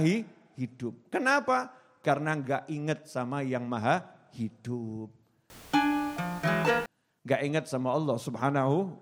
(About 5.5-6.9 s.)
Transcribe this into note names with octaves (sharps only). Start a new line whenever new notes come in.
D4 G#5
F3
E3 F#3 G#3
A#3 A#4 B4 A5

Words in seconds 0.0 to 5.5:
hidup. Kenapa? Karena enggak ingat sama yang maha hidup.